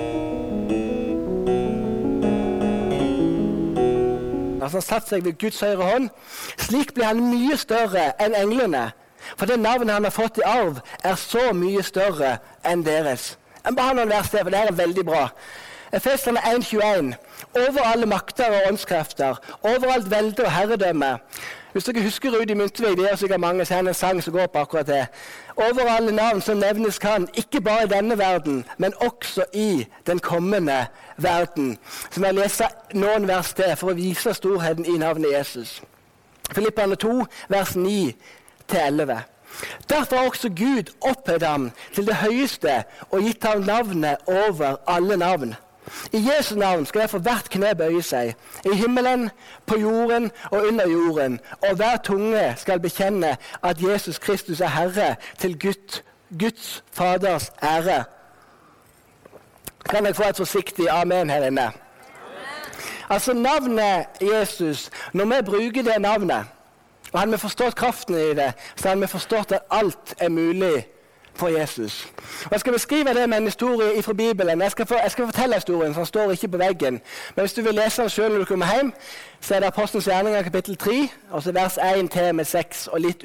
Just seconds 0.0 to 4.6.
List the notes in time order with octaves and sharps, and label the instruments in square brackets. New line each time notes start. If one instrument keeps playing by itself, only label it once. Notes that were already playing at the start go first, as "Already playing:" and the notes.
Already playing: [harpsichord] A#2 [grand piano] D#4
[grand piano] D#4
B3
G#3
[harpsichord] A2 [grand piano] E4
[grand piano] B3
E4
F#3
[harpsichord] B2 [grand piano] F#3
[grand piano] A3
A3
C#4
[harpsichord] A#2 [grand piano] G#3
[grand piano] F#4
[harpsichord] A#2 [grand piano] G#3
[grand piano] F#4
[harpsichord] C#3
[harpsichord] C3 [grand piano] C#4
[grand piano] E3
G#3
E3
[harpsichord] B2 [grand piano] F#4
[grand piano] F#4
F#4
C#4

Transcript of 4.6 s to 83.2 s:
altså han satt seg ved Guds høyre hånd. Slik ble han mye større enn englene for det navnet han har fått i arv, er så mye større enn deres. Jeg bare noen vers til, for det er veldig bra. Efeserne 1,21. Over alle makter og åndskrefter, over alt velde og herredømme. Hvis dere husker Rudi Myntvik, det er sikkert mange, så er en sang som går på akkurat det. Over alle navn som nevnes kan, ikke bare i denne verden, men også i den kommende verden. Så må jeg lese noen vers til for å vise storheten i navnet Jesus. Filippane 2, vers 9-11. Derfor har også Gud opphøyd ham til det høyeste og gitt ham navnet over alle navn. I Jesu navn skal derfor hvert kne bøye seg, i himmelen, på jorden og under jorden, og hver tunge skal bekjenne at Jesus Kristus er Herre, til Gud, Guds Faders ære. Kan jeg få et forsiktig amen her inne? Altså Navnet Jesus, når vi bruker det navnet og Hadde vi forstått kraften i det, så hadde vi forstått at alt er mulig for Jesus. Og Jeg skal beskrive det med en historie fra Bibelen. Jeg skal, for, jeg skal fortelle historien, for den står ikke på veggen. Men hvis du vil lese den selv når du kommer hjem, så er det Apostelens gjerninger kapittel 3, altså vers 1 til med 6, og litt